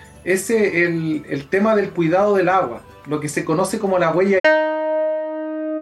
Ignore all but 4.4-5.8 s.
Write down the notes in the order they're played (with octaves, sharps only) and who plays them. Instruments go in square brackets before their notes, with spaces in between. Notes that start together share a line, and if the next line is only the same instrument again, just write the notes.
[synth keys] D#4